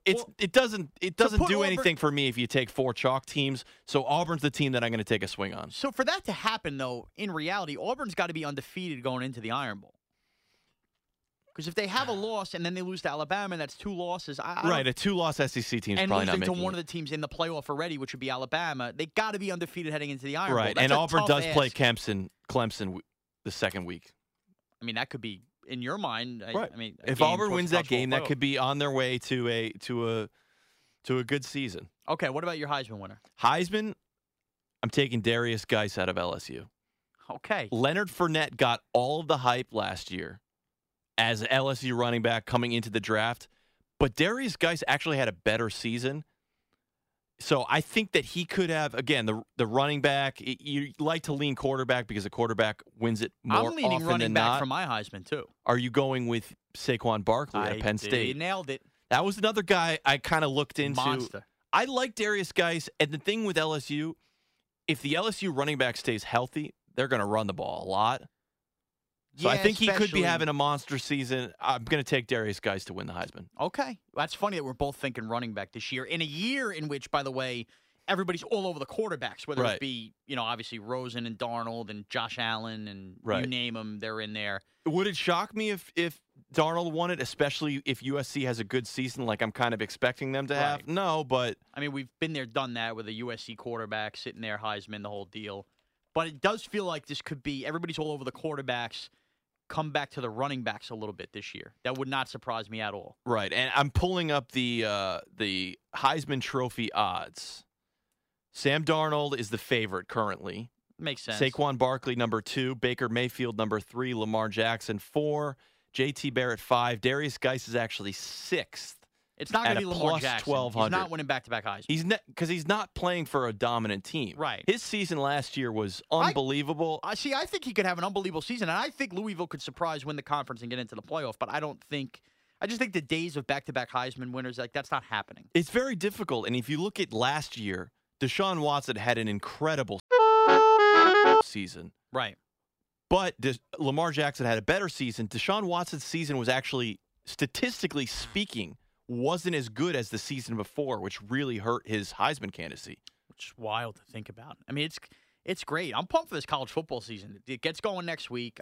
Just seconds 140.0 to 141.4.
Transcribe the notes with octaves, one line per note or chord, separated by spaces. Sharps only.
B4
A4
C#4 F#4 A4
G#4
E4
F#4
G#4
C#4 F#4 A4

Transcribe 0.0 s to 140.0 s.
It's it doesn't it doesn't do Auburn- anything for me if you take four chalk teams. So Auburn's the team that I'm going to take a swing on. So for that to happen, though, in reality, Auburn's got to be undefeated going into the Iron Bowl. Because if they have a loss and then they lose to Alabama, that's two losses. I, I Right, a two-loss SEC team and probably not losing to one it. of the teams in the playoff already, which would be Alabama. They got to be undefeated heading into the Iron Bowl. Right, and Auburn does play ask. Clemson, Clemson the second week. I mean, that could be in your mind. I- Right. I mean, if Auburn wins that game, that could be on their way to a to a to a good season. Okay, what about your Heisman winner? Heisman, I'm taking Derrius Guice out of LSU. Okay, Leonard Fournette got all of the hype last year as LSU running back coming into the draft, but Derrius Guice actually had a better season. So I think that he could have again the the running back. You like to lean quarterback because a quarterback wins it more often than not. I'm leaning often running than back not. for my Heisman too. Are you going with Saquon Barkley I at Penn State? nailed it. That was another guy I kind of looked into. Monster. I like Derrius Guice, and the thing with LSU, if the LSU running back stays healthy, they're going to run the ball a lot. So I Yeah, think he could be having a monster season. I'm going to take Derrius Guice to win the Heisman. Okay, that's funny that we're both thinking running back this year in a year in which, by the way, everybody's all over the quarterbacks. Whether Right. it be you know obviously Rosen and Darnold and Josh Allen and you name them, they're in there. Would it shock me if if Darnold won it, especially if USC has a good season like I'm kind of expecting them to have? No, but I mean, we've been there, done that with a USC quarterback sitting there, Heisman, the whole deal. But it does feel like this could be everybody's all over the quarterbacks. Come back to the running backs a little bit this year. That would not surprise me at all. Right, and I'm pulling up the uh, the Heisman Trophy odds. Sam Darnold is the favorite currently. Makes sense. Saquon Barkley number two, Baker Mayfield number three, Lamar Jackson four, J.T. Barrett five, Derrius Guice is actually sixth. It's not going to be Lamar Jackson. 1200. He's not winning back to back Heisman. He's because he's not playing for a dominant team. Right. His season last year was unbelievable. I see. I think he could have an unbelievable season, and I think Louisville could surprise, win the conference, and get into the playoff. But I don't think. I just think the days of back-to-back Heisman winners like that's not happening. it's very difficult, and if you look at last year, Deshaun Watson had an incredible